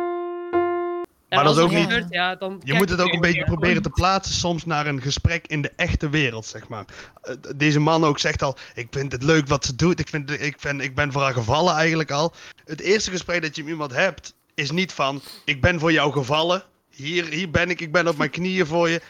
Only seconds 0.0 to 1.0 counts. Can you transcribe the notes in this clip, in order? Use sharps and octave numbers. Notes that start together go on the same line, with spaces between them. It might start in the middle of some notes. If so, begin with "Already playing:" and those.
Already playing: F4
F4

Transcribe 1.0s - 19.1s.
En maar dat is ook niet. Gebeurt, ja, dan je moet het ook een beetje proberen te plaatsen soms naar een gesprek in de echte wereld, zeg maar. Eh, deze man ook zegt al: Ik vind het leuk wat ze doet. Ik, vind, ik, vind, ik ben voor haar gevallen eigenlijk al. Het eerste gesprek dat je met iemand hebt, is niet van: Ik ben voor jou gevallen hier, hier ben ik, ik ben op mijn knieën voor je.